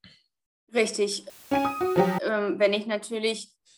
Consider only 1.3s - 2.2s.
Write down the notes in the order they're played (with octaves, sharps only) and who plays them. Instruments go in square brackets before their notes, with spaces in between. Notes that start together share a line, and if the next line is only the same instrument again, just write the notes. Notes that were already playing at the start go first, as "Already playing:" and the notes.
[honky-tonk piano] C#4 G#5 D#7
D#6
F#4
F3 F#3 G4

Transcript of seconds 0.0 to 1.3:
Richtig.